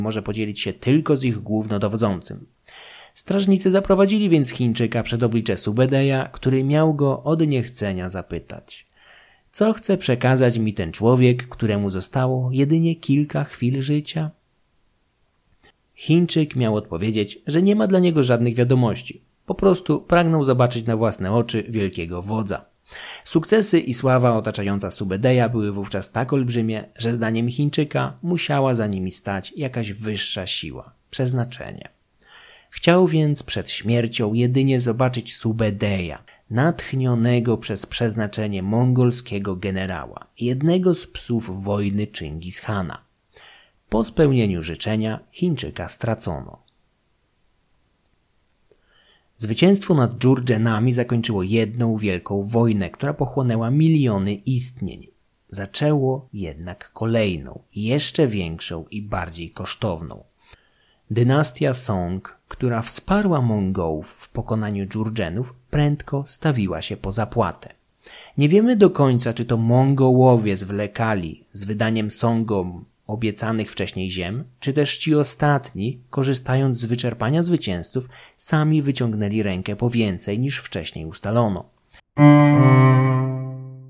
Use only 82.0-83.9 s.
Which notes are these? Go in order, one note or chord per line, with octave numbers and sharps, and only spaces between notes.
D3
C3